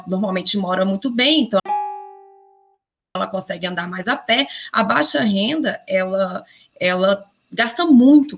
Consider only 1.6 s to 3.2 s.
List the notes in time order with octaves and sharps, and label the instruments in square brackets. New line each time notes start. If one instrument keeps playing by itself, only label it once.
[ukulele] G4 G#5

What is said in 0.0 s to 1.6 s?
normalmente mora muito bem, então